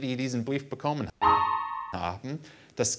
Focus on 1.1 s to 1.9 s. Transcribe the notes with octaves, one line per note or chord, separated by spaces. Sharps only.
A5 A#5 C6 C#6 D#6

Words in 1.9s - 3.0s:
haben, das